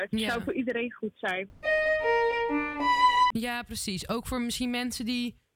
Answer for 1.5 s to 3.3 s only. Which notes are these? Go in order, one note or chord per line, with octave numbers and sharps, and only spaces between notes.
D#5
A#4
D4
B5